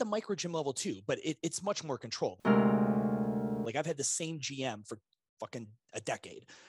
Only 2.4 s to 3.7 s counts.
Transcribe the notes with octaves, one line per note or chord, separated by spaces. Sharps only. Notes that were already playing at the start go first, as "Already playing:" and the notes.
D2 C3 G#3 A#4 F6